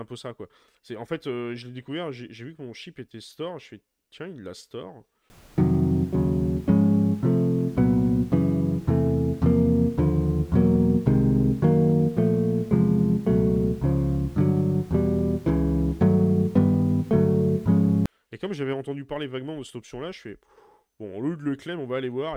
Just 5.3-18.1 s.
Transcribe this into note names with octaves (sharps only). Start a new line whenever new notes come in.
F2 C3 D#3 F#3
D#2 C#3 F#3
G#2 F3 G#3 C#4
C3 F3 A3
C2 A#2 F#3 B3
F#2 C#3 E3
E2 C3 E3 A3
E2 C3 F3 A#3
D#2 D3 F3
E2 B2 F#3 A#3
C2 C3 D#3 G#3
F#2 D#3 F#3 A#3
A#2 F3 A3
E2 C3 F3 G#3
C#2 B2 F#3 A3
C#2 C#3 F3
G2 D3 F#3
E2 B2 G3
C#2 C#3 E3
G2 D#3 F#3 A3
G2 D#3 G3 B3
G2 D3 F#3 A3
G#2 F3 G#3 C#4